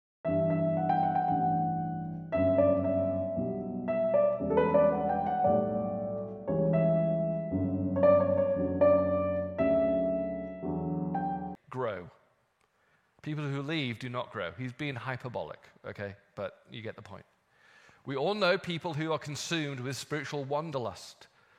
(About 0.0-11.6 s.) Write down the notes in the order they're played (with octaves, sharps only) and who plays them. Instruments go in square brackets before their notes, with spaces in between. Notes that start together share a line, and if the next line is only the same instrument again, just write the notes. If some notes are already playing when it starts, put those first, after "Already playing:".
[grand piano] G1 G2 E3 E5
E5
F#5
G5
F#5
G5
A1 G2 E3 F#5
G1 F#2 D3 E5
D5
E5
B1 B2 G3
E5
D5
E1 E2 C#3 G3
A4
B4
D5
F#5
G5
F#5
B1 A2 G3 D5
C#2 C#3 E3 G3 C#5
E5
G1 F#2 D3 F#3
C#5
D5
C#5
C#5
F#1 F#2 D3 F#3
D5
D2 C#3 F#3 E5
E2 D3 F#3
G5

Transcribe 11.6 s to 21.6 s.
grow. People who leave do not grow. He's being hyperbolic, okay? But you get the point. We all know people who are consumed with spiritual wanderlust,